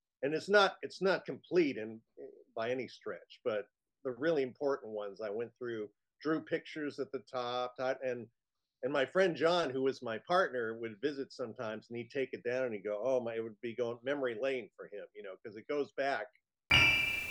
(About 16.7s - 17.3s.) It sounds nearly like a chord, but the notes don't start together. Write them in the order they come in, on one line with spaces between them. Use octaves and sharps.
D7 F7 E7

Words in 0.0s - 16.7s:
And it's not it's not complete and by any stretch, but the really important ones I went through, drew pictures at the top, and and my friend John, who was my partner, would visit sometimes, and he'd take it down and he'd go, "Oh my!" It would be going memory lane for him, you know, because it goes back